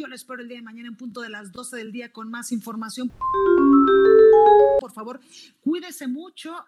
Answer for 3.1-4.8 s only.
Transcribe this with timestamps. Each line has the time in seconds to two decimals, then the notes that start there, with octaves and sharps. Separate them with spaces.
3.21 C6
3.34 G4
3.46 F4
3.58 C#4
3.73 E6
3.88 G4
4.05 A4
4.19 A4
4.33 G#5
4.46 G#4
4.59 C#5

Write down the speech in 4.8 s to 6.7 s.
Por favor, cuídese mucho.